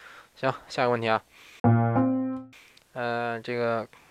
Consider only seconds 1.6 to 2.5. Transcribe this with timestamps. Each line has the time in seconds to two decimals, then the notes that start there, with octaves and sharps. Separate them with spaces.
1.64 A#2
1.96 C4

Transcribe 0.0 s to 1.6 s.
行，下一个问题啊，